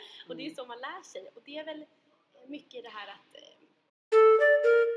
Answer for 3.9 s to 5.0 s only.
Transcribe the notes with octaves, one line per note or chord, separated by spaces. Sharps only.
A4
D5
A#4